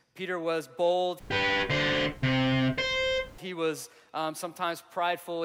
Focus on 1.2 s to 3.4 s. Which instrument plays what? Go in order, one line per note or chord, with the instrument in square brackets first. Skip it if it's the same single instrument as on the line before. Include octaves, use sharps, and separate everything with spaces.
[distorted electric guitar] G4 B4
D3 C5
C3
C5